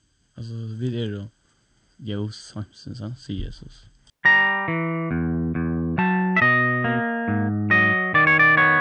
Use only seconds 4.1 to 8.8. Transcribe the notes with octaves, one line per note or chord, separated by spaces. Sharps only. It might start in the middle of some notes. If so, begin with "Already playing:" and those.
G3 A#5
E3
E2
E2
F#3 A5
E5
B2 D#5
A#3
G#2
F#3 D#5
D#3 D5
C#5
D5
B3 C#5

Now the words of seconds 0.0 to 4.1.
alltså vi är då Jesus Samson så säger Jesus